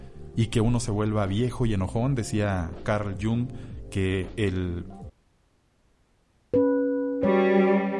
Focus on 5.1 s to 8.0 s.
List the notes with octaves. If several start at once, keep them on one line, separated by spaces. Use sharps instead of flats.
C#4 B4
G3 F#4 C#5